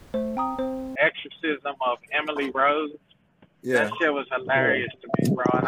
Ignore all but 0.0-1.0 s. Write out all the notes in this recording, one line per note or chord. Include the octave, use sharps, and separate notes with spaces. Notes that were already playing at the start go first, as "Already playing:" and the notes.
A3 C5
C4 G5 A#5 D#6
C4 C5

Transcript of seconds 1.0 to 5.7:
Exorcism of Emily Rose. yeah, That shit was hilarious to me, bro. And